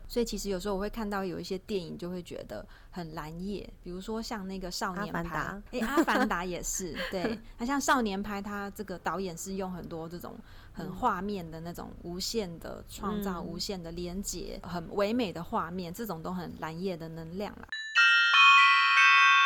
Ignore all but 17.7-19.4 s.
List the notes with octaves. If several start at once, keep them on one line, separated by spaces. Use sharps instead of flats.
A6
F6 G6 A#6 E7 F#7
C#6 E6 F6 A6 D#7 G7
B6 D7
G6 C#7 E7
G6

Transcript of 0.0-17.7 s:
所以其实有时候我会看到有一些电影，就会觉得很蓝叶，比如说像那个少年派，哎，阿凡达也是， 对，那像少年派，他这个导演是用很多这种很画面的那种无限的创造、无限的连接、很唯美的画面，这种都很蓝叶的能量啦。